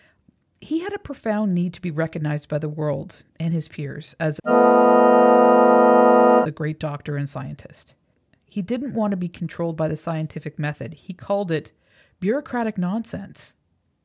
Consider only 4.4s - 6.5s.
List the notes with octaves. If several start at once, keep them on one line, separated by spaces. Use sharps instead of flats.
F3 A3 B3 D#5 F6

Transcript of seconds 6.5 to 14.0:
a great doctor and scientist. He didn't want to be controlled by the scientific method. He called it bureaucratic nonsense.